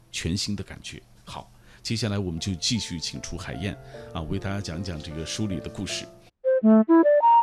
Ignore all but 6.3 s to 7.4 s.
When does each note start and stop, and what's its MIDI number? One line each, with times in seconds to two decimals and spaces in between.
6.45 6.58 72
6.63 6.81 57
6.88 7.02 64
7.04 7.22 74
7.22 7.39 82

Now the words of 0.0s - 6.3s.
全新的感觉。好，接下来我们就继续请出海燕啊，为大家讲讲这个书里的故事。